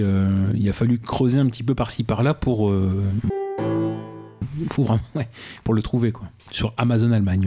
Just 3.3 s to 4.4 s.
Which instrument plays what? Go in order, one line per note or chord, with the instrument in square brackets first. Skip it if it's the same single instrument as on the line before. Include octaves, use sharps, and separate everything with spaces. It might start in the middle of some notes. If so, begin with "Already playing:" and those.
Already playing: [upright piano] G4
A2 E3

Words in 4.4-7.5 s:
pour vraiment ouais, pour le trouver quoi. Sur Amazon Allemagne.